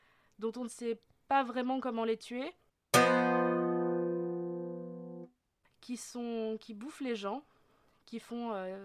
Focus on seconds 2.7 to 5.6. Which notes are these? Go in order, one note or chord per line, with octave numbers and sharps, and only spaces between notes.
F3 B3 C5 D#5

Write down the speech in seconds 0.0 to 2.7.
dont on ne sait pas vraiment comment les tuer,